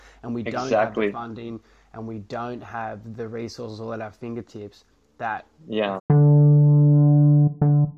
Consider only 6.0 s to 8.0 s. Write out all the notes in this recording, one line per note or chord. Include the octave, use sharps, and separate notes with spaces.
D3
D3